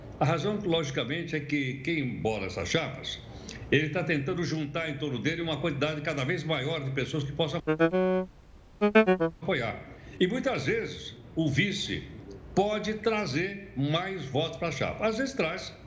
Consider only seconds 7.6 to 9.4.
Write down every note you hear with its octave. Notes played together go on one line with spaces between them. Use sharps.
D#3
E3
F#3
G#3
A3
F#3
E3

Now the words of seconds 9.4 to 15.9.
apoiar. E muitas vezes o vice pode trazer mais votos para a chapa. Às vezes traz,